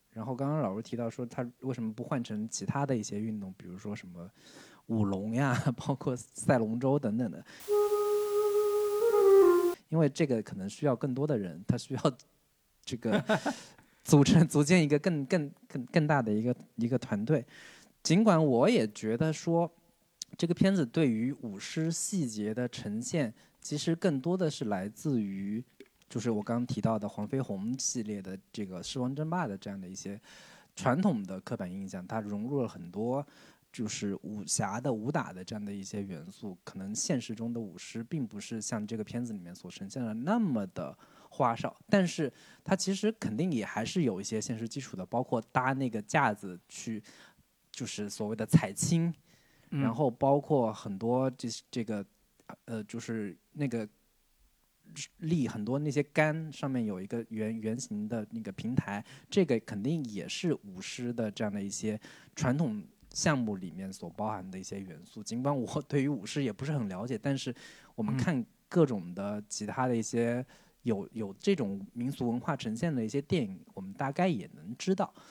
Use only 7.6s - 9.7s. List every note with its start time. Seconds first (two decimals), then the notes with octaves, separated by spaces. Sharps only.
7.69 G#4
7.91 G#4
9.02 A#4
9.11 G#4
9.21 G4
9.42 F4